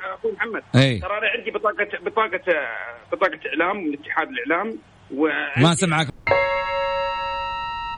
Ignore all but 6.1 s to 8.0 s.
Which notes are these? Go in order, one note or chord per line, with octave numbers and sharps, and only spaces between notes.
C#5 A#5 E6 C7